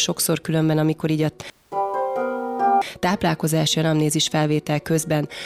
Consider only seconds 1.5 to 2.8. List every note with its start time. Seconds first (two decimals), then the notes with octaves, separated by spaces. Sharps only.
1.72 G3 B4
1.94 C5
2.16 B3 A#4
2.59 A#3 G4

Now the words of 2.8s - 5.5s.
táplálkozási anamnézis felvétel közben